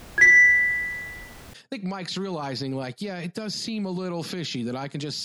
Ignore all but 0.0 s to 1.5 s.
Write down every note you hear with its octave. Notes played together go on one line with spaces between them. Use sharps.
G#6 B6